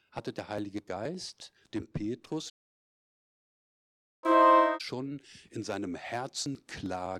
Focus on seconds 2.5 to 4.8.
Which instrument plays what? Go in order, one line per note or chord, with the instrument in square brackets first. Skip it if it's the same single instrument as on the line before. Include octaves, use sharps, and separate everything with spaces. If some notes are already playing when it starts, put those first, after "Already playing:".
[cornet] D#4 [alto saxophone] E4 [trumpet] C5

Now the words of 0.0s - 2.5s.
hatte der Heilige Geist dem Petrus